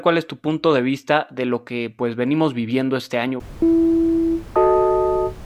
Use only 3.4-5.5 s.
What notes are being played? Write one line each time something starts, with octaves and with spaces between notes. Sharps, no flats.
E4
F#4 A4 D#5 A5 D#6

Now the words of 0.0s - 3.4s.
cuál es tu punto de vista de lo que pues venimos viviendo este año,